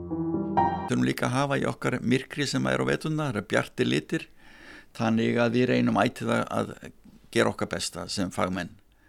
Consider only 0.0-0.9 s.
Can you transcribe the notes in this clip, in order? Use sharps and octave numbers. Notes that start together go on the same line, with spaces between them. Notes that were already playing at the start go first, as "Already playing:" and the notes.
Already playing: F2
E3
G3
F2 G5 A#5